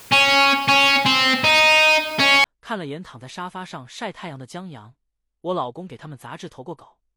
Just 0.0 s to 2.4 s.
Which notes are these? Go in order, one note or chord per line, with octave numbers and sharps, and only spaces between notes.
C#4
C#4
C4
D#4
C#4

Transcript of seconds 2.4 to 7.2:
看了眼躺在沙发上晒太阳的江阳。我老公给他们杂志投过稿，